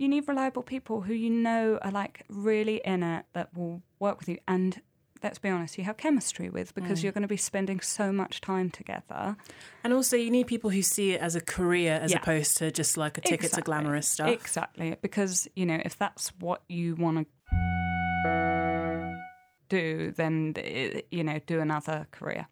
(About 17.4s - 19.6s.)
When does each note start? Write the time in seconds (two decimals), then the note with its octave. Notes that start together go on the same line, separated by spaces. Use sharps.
17.52 F2 F#5
18.24 E3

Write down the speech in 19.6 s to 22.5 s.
do, then you know do another career.